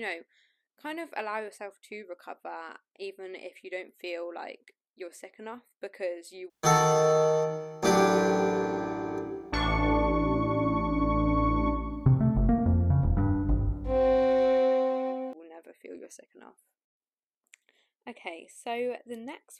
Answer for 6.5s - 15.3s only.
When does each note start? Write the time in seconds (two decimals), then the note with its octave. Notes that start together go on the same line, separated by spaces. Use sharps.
6.64 D#3 F#4 A4
7.83 A1 F#2 D4 G4
9.52 A1 D4 C#6
12.06 C3
12.20 A3
12.36 G1
12.49 A#3
12.66 F2
12.90 C#3
13.03 D#1
13.17 G2
13.49 G#1
13.87 C4 F#4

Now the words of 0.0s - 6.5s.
know, kind of allow yourself to recover, even if you don't feel like you're sick enough, because you